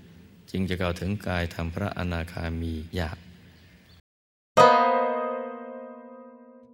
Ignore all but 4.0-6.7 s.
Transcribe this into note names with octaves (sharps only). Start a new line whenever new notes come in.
A#3 B3 C5 D#5 D#6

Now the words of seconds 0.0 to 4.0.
จึงจะเข้าถึงกายธรรมพระอนาคามีหยาบ